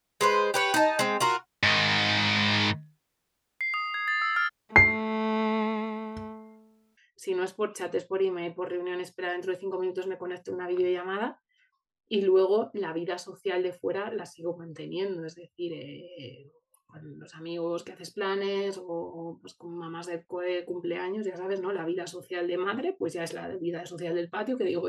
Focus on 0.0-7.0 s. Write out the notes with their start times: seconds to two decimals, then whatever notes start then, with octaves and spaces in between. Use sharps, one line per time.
0.21 G#3 B4 C5
0.54 G4 B4 C#5
0.74 D#4 D#5 A5
0.99 G#3 C4
1.20 F4 F#4 A#4
1.63 G#2 D#3
3.61 C7
3.74 D#6
3.94 G#6
4.08 A6
4.22 E6
4.36 F6
4.76 A3 C7